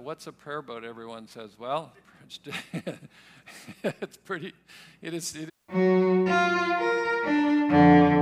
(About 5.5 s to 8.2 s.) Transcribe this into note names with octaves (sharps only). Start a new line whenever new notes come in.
F#3 F#4
F4
A#4
D4
F2 D3